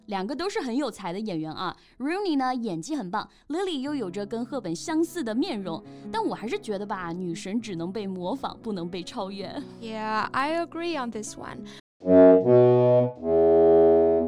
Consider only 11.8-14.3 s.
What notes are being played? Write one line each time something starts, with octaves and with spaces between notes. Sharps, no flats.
F#2
B2
E2